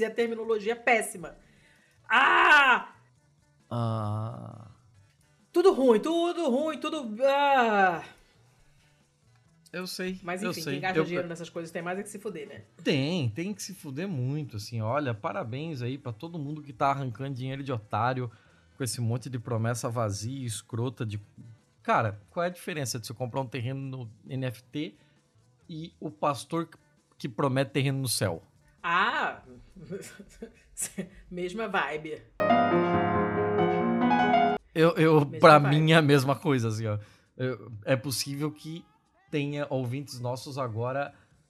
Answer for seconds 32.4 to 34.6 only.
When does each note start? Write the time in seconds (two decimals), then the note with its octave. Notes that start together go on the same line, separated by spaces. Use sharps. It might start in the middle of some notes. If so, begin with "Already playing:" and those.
Already playing: G#2 F3 D4 D#5
32.50 B3 F5
32.71 F3
32.93 G#2
33.15 G#2
33.37 G#3
33.58 F3 F#5
33.80 A#2
34.01 B3 F#5
34.10 G#5
34.19 F#5
34.23 G#3
34.33 F5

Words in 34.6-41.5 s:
Eu, eu vibe. mim é a mesma coisa, assim, ó. Eu- é possível que tenha ouvintes nossos agora